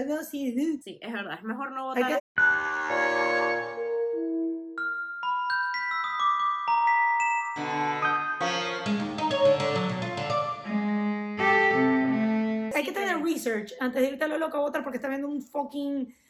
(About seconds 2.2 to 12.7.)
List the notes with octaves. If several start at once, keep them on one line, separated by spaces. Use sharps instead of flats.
D#2 F#6
A#2 C#5
A#4
E4
F6
B5
G6
B6
E6
D#6
D6
D6
A#5
B6
E7
B2 D3
D#6 G6
F3 C#4 A#4 F5 C#6
G#3
D#2
D#4
C#5
D3
D3
F#3
B2
F4
D3
D5
G#3
G4 A4
C3
A3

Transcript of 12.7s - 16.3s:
que, hay que tener research antes de irte a lo loco a votar porque está viendo un fucking